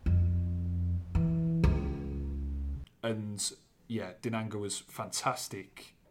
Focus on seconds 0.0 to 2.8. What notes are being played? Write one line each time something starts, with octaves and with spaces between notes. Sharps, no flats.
F2
E3
C#2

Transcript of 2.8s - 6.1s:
and yeah, Dinanga was fantastic